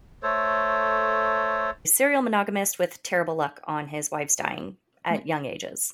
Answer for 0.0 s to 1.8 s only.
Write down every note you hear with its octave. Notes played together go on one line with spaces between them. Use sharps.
A3 A4 C5 C#5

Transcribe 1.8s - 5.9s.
serial monogamist with terrible luck on his wives dying at young ages.